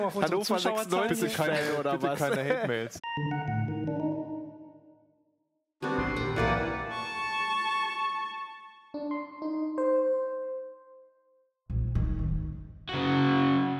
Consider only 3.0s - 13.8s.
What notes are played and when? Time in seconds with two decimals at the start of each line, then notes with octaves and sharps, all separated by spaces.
3.04 A#5
3.17 D3
3.31 F#5
3.48 A2
3.68 D#3
3.87 D4
4.00 D#4
5.82 G3 B3 C4 D4 F#4
5.98 G#1 B2 D4 C6
6.16 D2 A#2 F#5 G5
6.36 B1 A2 E3 A#3 B4 D5 F#5
6.88 A5 C#6
8.94 D4
9.11 C6
9.42 D#4
9.78 C5
11.70 A#1
11.95 D#3
12.19 D1
12.89 C#3 F#4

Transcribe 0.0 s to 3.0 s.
auf unsere Hannover Zuschauerzahlen 96 hier. Fan oder bitte was? keine Hate-Mails.